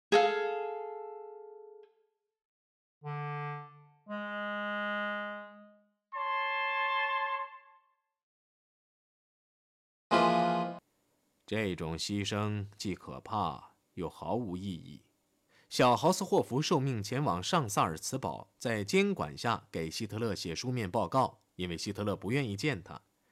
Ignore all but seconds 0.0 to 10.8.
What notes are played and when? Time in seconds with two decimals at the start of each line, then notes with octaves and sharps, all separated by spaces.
0.12 G#4 A4 F5
3.04 D3
4.09 G#3
6.15 C#5 A5 C6
10.11 E3 F3 G#3 A#3 F4 B4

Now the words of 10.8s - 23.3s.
：“这种牺牲既可怕又毫无意义。”小豪斯霍夫受命前往上萨尔茨堡，在监管下给希特勒写书面报告，因为希特勒不愿意见他。